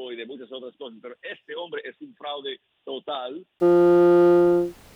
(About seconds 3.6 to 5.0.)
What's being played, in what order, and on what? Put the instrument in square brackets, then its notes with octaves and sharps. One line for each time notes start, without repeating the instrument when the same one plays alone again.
[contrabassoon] F3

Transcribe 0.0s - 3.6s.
y de muchas otras cosas, pero este hombre es un fraude total